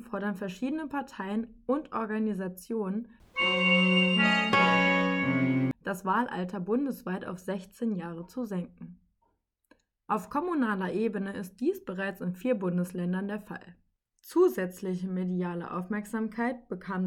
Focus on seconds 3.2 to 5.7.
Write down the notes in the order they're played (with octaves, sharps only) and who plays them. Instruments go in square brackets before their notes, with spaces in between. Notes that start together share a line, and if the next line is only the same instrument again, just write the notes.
[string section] F#3 C5 [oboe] C#6 [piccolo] F7
[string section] A3 D#5 [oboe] C#4
[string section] F#3 B4 D#5 [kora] C#4 [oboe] C#5
[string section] F2 C3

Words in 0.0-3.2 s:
fordern verschiedene Parteien und Organisationen,